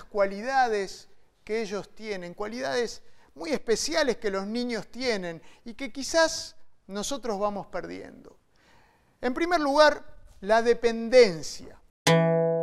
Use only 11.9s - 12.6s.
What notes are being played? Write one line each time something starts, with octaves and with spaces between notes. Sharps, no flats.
E3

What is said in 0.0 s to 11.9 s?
cualidades que ellos tienen, cualidades muy especiales que los niños tienen y que quizás nosotros vamos perdiendo. En primer lugar, la dependencia,